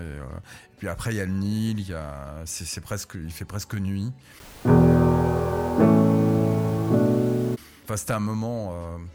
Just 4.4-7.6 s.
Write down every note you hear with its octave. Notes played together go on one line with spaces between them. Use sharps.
E1 E2 B2
A2 E3 A3 C#4
B2 A3 D4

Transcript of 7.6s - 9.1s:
Enfin, c'était un moment euh,